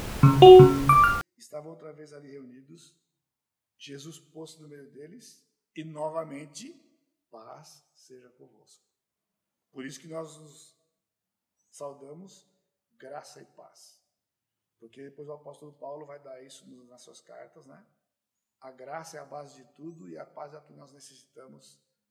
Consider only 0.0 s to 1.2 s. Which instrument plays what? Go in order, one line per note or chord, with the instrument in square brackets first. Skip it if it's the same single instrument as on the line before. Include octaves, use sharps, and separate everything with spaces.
[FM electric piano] C#3
F#4
C#3
D6
F6